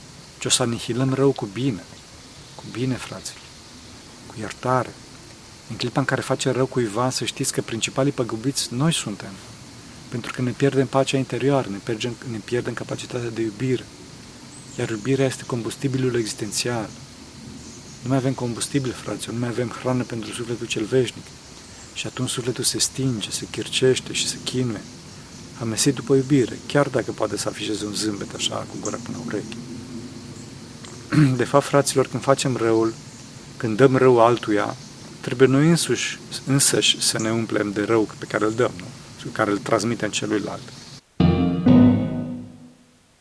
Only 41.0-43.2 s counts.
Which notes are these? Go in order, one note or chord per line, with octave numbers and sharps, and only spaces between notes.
F1 F2 D#3
G#1 G#2 F#3 B3